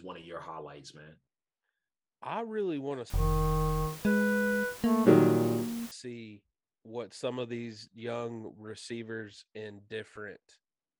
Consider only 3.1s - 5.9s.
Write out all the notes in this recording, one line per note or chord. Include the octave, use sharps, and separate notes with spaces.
F1 D#3
G#3 B4
A3 A#3
A#2 D#3 F#3 G3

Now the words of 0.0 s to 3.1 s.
one of your highlights, man? I really want to